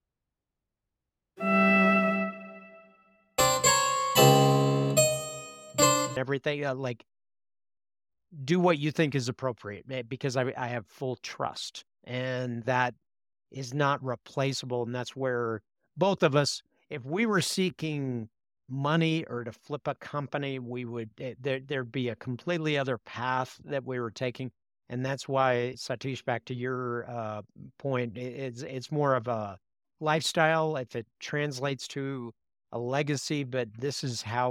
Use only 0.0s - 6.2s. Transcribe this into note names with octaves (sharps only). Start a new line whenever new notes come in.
G3 E5
C4 D4 D5
C5 C#5 A#5
C#2 C4 A5 B5
D#5
D4 C5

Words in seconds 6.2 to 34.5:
everything. Uh, like, do what you think is appropriate eh, because I, I have full trust. And that is not replaceable. And that's where both of us, if we were seeking money or to flip a company, we would, eh, there, there'd be a completely other path that we were taking. And that's why, Satish, back to your uh, point, it's, it's more of a lifestyle. If it translates to a legacy, but this is how